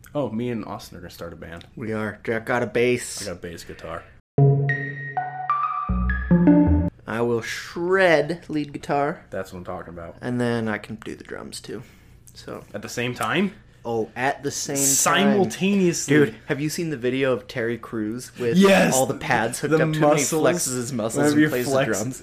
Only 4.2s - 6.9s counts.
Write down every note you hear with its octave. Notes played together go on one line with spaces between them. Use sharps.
C#3
A#6
F#5
D6
D#6
B1
G#6
F3
D4
E2